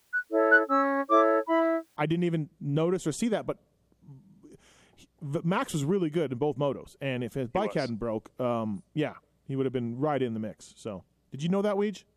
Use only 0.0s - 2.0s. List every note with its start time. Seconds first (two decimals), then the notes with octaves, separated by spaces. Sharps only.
0.11 F#6
0.31 E4 A4 C#5
0.50 F#6
0.69 C#4 E6
1.08 E4 A4 C#5 D6
1.46 E4 B5